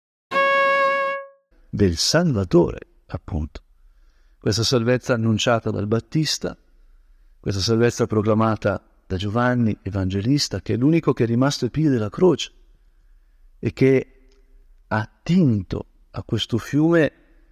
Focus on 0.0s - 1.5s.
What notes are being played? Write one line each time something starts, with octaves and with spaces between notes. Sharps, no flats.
C#5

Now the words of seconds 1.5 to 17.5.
del Salvatore, appunto. Questa salvezza annunciata dal Battista, questa salvezza proclamata da Giovanni Evangelista, che è l'unico che è rimasto ai piedi della croce e che ha attinto a questo fiume